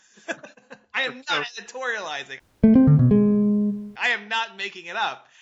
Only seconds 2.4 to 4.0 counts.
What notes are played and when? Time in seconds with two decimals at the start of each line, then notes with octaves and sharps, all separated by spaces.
2.64 A3
2.75 C4
2.87 D3
2.99 B2
3.11 G#3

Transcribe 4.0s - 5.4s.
I am not making it up.